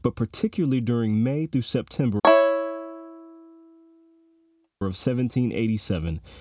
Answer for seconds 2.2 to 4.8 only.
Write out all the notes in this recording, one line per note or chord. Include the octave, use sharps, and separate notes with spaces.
E4 C#5